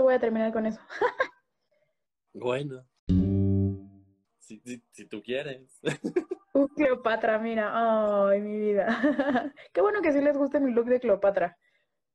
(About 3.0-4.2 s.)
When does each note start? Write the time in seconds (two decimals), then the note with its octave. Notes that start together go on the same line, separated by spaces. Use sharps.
3.09 F#2
3.19 G2